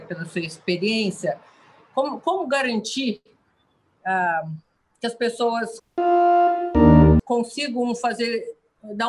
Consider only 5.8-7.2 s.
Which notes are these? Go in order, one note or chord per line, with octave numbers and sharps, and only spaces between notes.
F4
D#2 D4 A#4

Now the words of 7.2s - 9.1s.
consigam fazer, dar